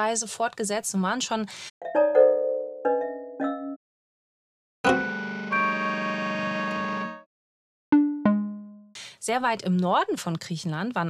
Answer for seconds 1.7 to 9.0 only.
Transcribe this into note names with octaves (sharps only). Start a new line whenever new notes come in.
E5 F5
D#4 C#5 D5 A5 A#5 D#6
A4 A#4 C5 D5 D#5 F#5
C#4 D4 B4 D#5
E5
C#4 D#5 F5 E6
G3 A3 B3 C4 F#4 F#6
D#4 C#5 C#6 G6 D7
D4
G#3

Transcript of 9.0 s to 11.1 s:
sehr weit im Norden von Griechenland, waren